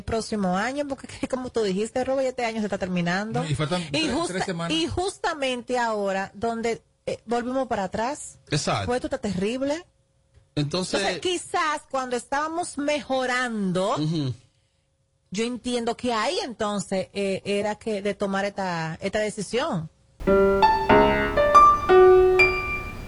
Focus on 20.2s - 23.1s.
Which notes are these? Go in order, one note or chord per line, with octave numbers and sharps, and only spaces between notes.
G3
A5
C#2
D5
D6
F#4
D7